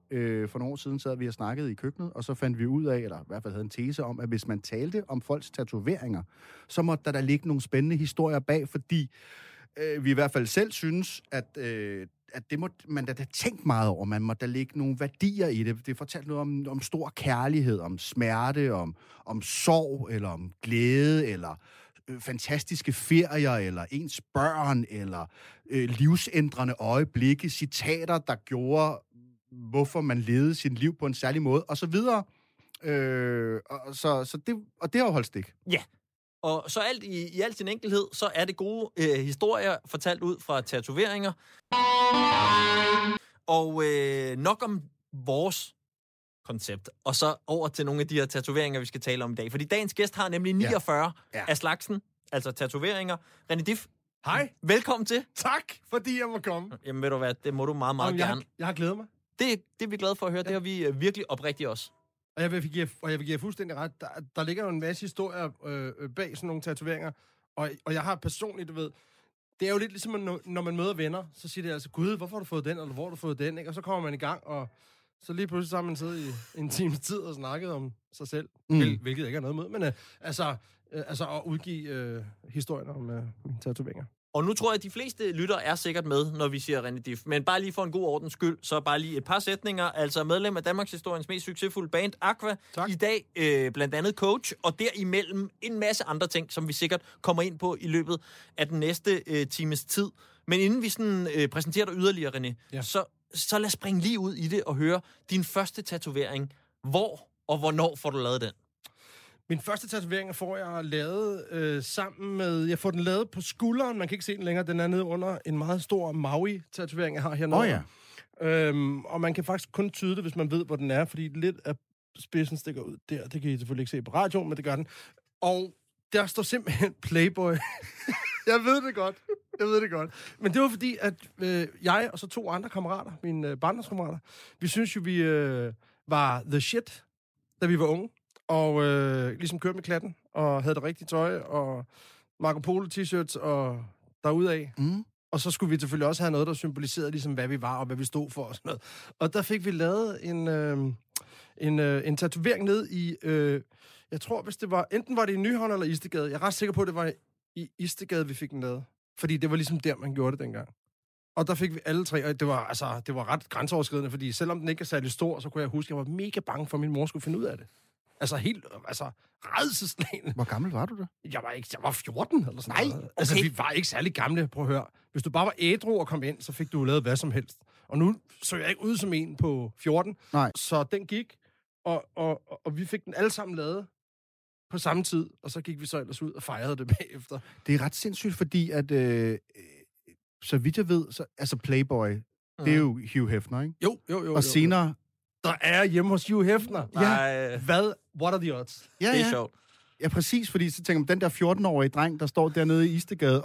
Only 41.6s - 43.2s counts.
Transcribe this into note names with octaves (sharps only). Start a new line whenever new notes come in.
B3
D4
G#2
G#3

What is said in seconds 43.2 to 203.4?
Og øh, nok om vores koncept. Og så over til nogle af de her tatoveringer, vi skal tale om i dag. Fordi dagens gæst har nemlig 49 ja. Ja. af slagsen, altså tatoveringer. René Diff, Hej. velkommen til. Tak, fordi jeg må komme. Jamen ved du hvad, det må du meget, meget Jamen, jeg, gerne. har, jeg har glædet mig. Det, det er vi glade for at høre. Ja. Det har vi øh, virkelig oprigtigt også. Og jeg vil give, og jeg vil give jer fuldstændig ret. Der, der ligger jo en masse historier øh, øh, bag sådan nogle tatoveringer. Og, og jeg har personligt, du ved... Det er jo lidt ligesom, når, man møder venner, så siger det altså, Gud, hvorfor har du fået den, eller hvor har du fået den, ikke? Og så kommer man i gang, og så lige pludselig så har man siddet i en times tid og snakket om sig selv, mm. hvil, hvilket ikke er noget med, men øh, altså, øh, altså at udgive øh, historien om øh, mine tatoveringer. Og nu tror jeg, at de fleste lytter er sikkert med, når vi siger René Diff. Men bare lige for en god ordens skyld, så bare lige et par sætninger. Altså medlem af Danmarks historiens mest succesfulde band, Aqua. Tak. I dag øh, blandt andet coach, og derimellem en masse andre ting, som vi sikkert kommer ind på i løbet af den næste øh, times tid. Men inden vi sådan, øh, præsenterer dig yderligere, René, Ja. så, så lad os springe lige ud i det og høre din første tatovering. Hvor og hvornår får du lavet den? Min første tatovering får jeg lavet øh, sammen med... Jeg får den lavet på skulderen. Man kan ikke se den længere. Den er nede under en meget stor Maui-tatovering, jeg har hernede. Åh, ja. Øhm, og man kan faktisk kun tyde det, hvis man ved, hvor den er, fordi lidt af spidsen stikker ud der. Det kan I selvfølgelig ikke se på radioen, men det gør den. Og der står simpelthen Playboy. jeg ved det godt. Jeg ved det godt. Men det var fordi, at øh, jeg og så to andre kammerater, mine øh, barndomskammerater, vi synes jo, vi øh, var the shit, da vi var unge. Og øh, ligesom kørte med klatten, og havde det rigtige tøj, og Marco Polo t-shirts, og derudaf. Mm. Og så skulle vi selvfølgelig også have noget, der symboliserede, ligesom, hvad vi var, og hvad vi stod for, og sådan noget. Og der fik vi lavet en, øh, en, øh, en tatovering ned i, øh, jeg tror, hvis det var, enten var det i Nyhavn eller Istegade. Jeg er ret sikker på, at det var i Istegade, vi fik den lavet. Fordi det var ligesom der, man gjorde det dengang. Og der fik vi alle tre, og det var, altså, det var ret grænseoverskridende, fordi selvom den ikke er særlig stor, så kunne jeg huske, at jeg var mega bange for, at min mor skulle finde ud af det. Altså helt, altså redselslagende. Hvor gammel var du da? Jeg var ikke, jeg var 14 eller sådan Nej, noget. Altså, okay. vi var ikke særlig gamle, prøv at høre. Hvis du bare var ædru og kom ind, så fik du lavet hvad som helst. Og nu så jeg ikke ud som en på 14. Nej. Så den gik, og, og, og, og vi fik den alle sammen lavet på samme tid, og så gik vi så ellers ud og fejrede det bagefter. Det er ret sindssygt, fordi at, øh, så vidt jeg ved, så, altså Playboy, det er jo Hugh Hefner, ikke? Jo, jo, jo. Og senere... Der er hjemme hos Hugh Hefner. Nej, Hvad? What are the odds? Ja, det er ja. sjovt. Ja, præcis, fordi så tænker man, den der 14-årige dreng, der står dernede i Istegade